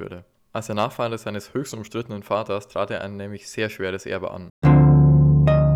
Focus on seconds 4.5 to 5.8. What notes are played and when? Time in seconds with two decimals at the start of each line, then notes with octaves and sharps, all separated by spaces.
4.63 D2 D3 F3 C4
5.47 D#5